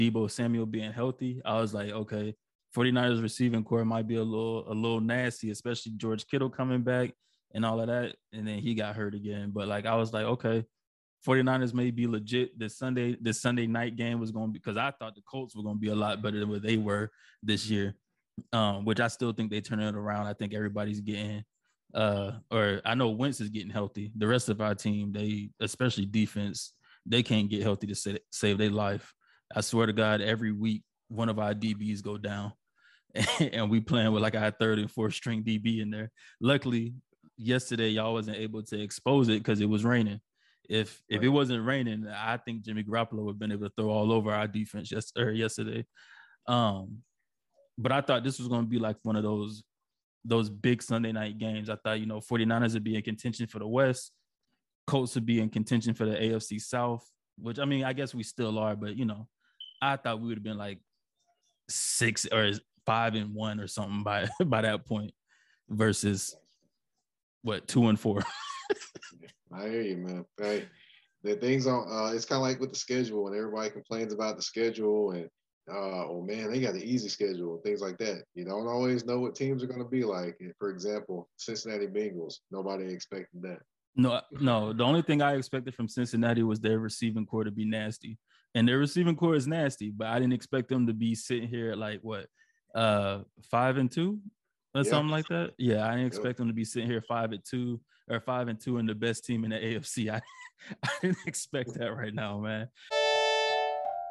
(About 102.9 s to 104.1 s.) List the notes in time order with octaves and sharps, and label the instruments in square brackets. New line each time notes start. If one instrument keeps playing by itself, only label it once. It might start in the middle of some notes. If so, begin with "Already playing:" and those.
Already playing: [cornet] A4 [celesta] D5 E5
[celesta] F#5
D#5 F5
E5 F#5
F5 G5